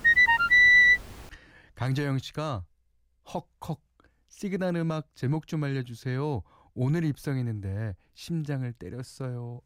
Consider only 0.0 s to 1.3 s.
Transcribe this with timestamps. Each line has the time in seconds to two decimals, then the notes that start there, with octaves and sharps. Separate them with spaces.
0.05 A#6
0.16 B6
0.27 A#5
0.39 F6
0.50 B6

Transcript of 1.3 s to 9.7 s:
강재영 씨가 헉헉 시그널 음악 제목 좀 알려주세요. 오늘 입성했는데 심장을 때렸어요.